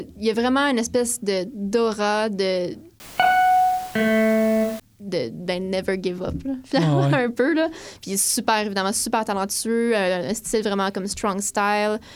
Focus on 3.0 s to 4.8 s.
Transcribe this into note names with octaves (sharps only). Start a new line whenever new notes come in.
F#5
A3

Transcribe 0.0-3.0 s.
il y a vraiment une espèce de d'aura de